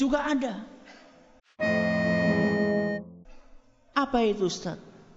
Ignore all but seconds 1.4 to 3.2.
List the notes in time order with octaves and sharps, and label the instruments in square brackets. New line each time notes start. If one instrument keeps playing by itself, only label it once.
[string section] F2 A2 [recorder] D#5
[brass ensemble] E3 G#3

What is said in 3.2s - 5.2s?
Apa itu Ustaz?